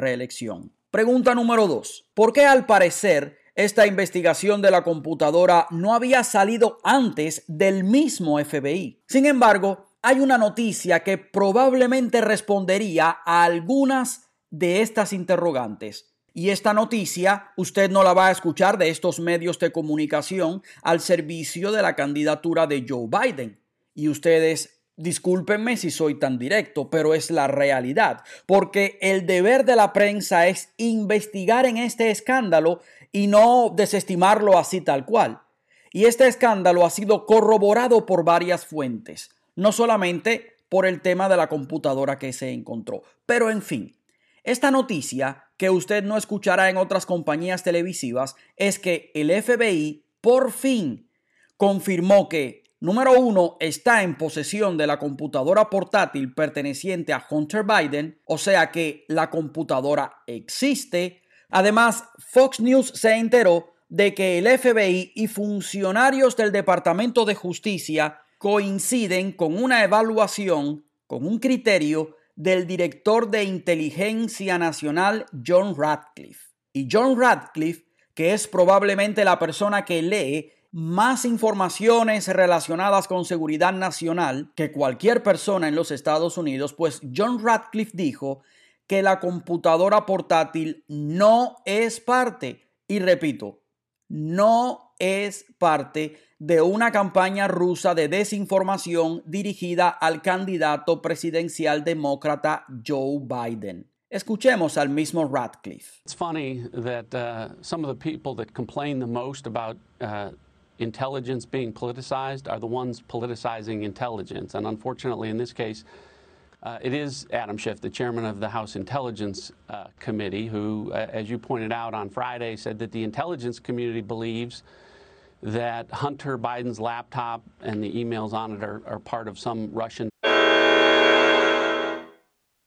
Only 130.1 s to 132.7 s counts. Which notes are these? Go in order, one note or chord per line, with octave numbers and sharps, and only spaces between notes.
E2 G#3 A3 G4 C#5